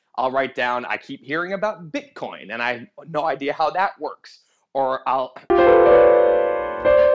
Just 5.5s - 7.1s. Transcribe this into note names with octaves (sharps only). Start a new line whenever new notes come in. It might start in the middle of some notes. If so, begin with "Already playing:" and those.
Already playing: F4 G4
C5
A4 B4
D5
B4 C#5
C5 D5